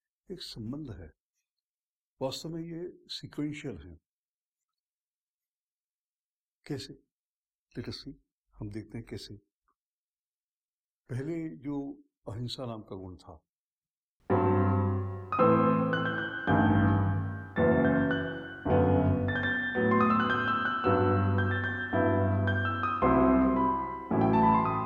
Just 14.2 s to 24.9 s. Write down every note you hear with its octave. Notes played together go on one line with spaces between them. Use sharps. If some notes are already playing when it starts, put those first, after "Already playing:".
G2 F#3 C4
D#6
A2 E3 A3 C4 E6
F#6
G6
F#6
A1 G2 D#3 G6
F#1 F#2 E3 A6
G6
F#6
G1 F#2 F#3 B3
A6
G6
A6
A2 F#3 B3
C6
D#6
E6
F#6
G6
E6
F#6
G2 F#3 B3 E6
G6
A6
G6
G2 F#3 B3 E4
G6
E6
D#6
C2 C3 F#3 C4 E4 C6
B5
A1 A2 F#3 A3 E4
G5
A5
B5
C6
D#6